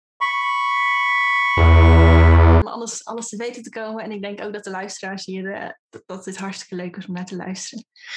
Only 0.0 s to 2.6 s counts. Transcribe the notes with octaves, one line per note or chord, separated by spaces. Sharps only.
B5 C#6
E2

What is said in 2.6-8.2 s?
om alles, alles te weten te komen. En ik denk ook dat de luisteraars hier, uh, dat, dat dit hartstikke leuk is om naar te luisteren.